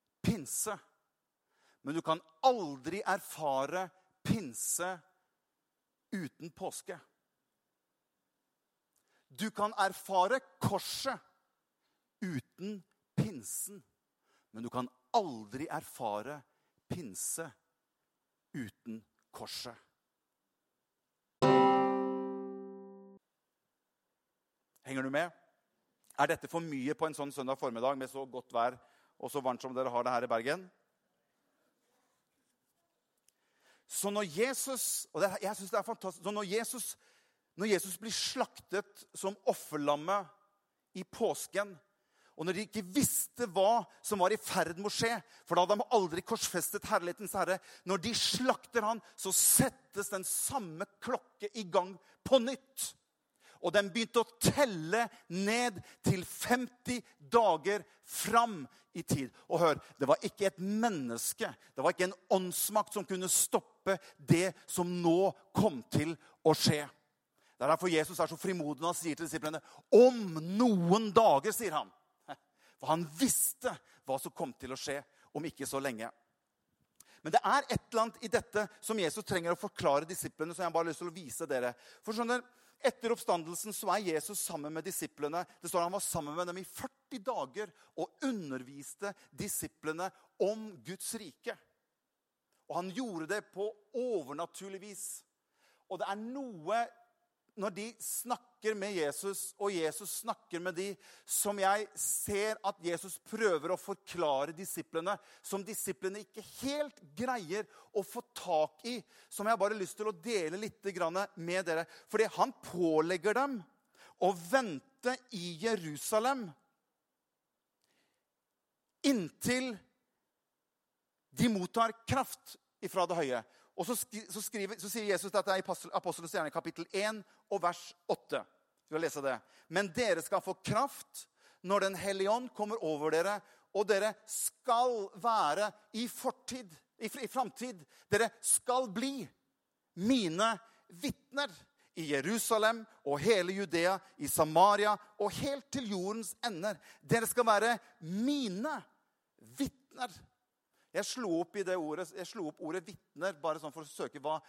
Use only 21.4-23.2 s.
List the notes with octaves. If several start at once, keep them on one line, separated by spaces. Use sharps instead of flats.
G3 C4